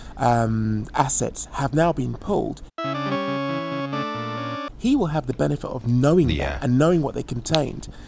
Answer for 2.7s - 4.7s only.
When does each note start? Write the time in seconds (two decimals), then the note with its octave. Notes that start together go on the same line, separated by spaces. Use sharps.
2.78 E4 E5
2.84 C#3
2.94 D4 D5
3.06 G3
3.12 C#4 C#5
3.28 C#3
3.49 E3
3.72 C#3
3.93 A3 D4 D5
4.15 A#2
4.37 C#4